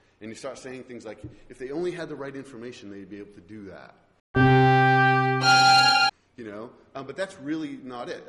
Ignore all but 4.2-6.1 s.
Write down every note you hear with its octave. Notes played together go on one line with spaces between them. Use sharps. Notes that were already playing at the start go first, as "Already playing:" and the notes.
C3 G4
G5 G#5 F6